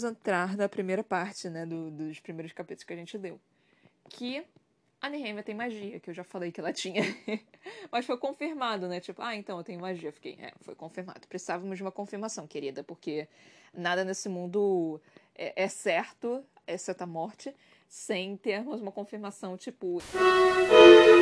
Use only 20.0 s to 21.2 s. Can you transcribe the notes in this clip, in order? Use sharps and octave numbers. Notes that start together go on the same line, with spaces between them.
F#4 E5
F4 A4 B4 D#5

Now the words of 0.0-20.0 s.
entrar na primeira parte, né, do, dos primeiros capítulos que a gente leu, que A Nehemia tem magia, que eu já falei que ela tinha. Mas foi confirmado, né? Tipo, ah, então eu tenho magia. Fiquei, é, foi confirmado. Precisávamos de uma confirmação, querida, porque nada nesse mundo é, é certo, exceto a morte, sem termos uma confirmação, tipo,